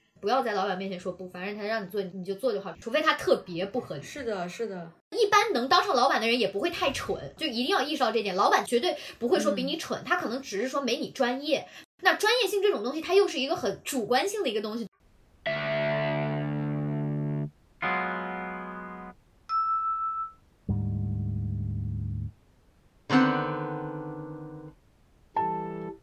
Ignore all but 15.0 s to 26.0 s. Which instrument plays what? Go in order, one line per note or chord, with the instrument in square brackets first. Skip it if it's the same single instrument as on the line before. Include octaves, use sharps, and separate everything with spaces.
[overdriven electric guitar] D2 E5
[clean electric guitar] F#3 G#3 B3 F4
[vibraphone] E6
[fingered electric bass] D2 G#2 G3
[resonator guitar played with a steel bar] D3 D#3 B3 C4 F#5
[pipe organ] E3 G3 A4 [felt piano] A5